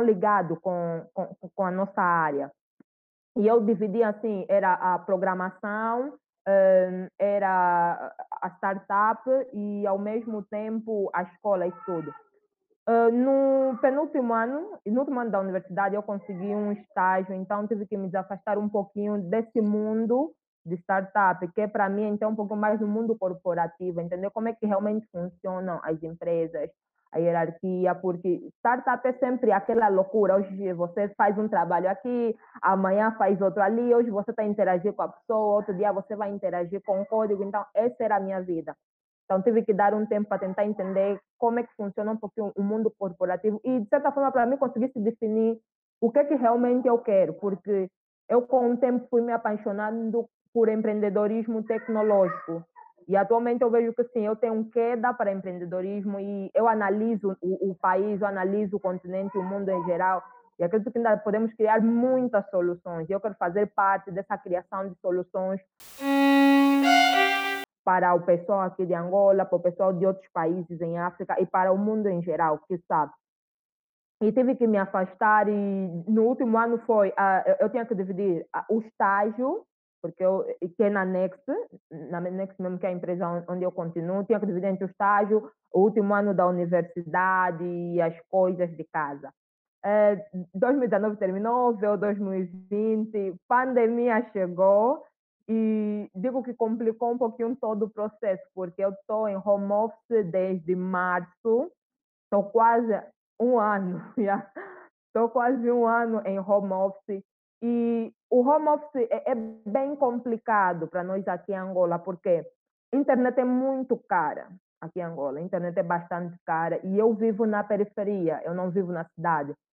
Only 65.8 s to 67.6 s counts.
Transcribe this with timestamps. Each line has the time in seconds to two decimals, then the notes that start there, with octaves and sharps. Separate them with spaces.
66.01 C#4
66.84 F5 F#5
67.15 G4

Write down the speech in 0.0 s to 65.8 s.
ligados com, com, com, a nossa área. E eu dividi assim, era a programação, hum, era a startup e ao mesmo tempo a escola e tudo. Uh, no penúltimo ano, no último ano da universidade, eu consegui um estágio, então tive que me desafastar um pouquinho desse mundo de startup, que é para mim então um pouco mais do mundo corporativo, entender como é que realmente funcionam as empresas, a hierarquia, porque startup é sempre aquela loucura. Hoje você faz um trabalho aqui, amanhã faz outro ali, hoje você está interagindo com a pessoa, outro dia você vai interagir com o código. Então, essa era a minha vida. Então, tive que dar um tempo para tentar entender como é que funciona um pouquinho o mundo corporativo e, de certa forma, para mim, conseguir se definir o que é que realmente eu quero, porque eu, com o tempo, fui me apaixonando por empreendedorismo tecnológico. E atualmente eu vejo que sim, eu tenho queda para empreendedorismo e eu analiso o, o país, eu analiso o continente, o mundo em geral. E acredito que ainda podemos criar muitas soluções. Eu quero fazer parte dessa criação de soluções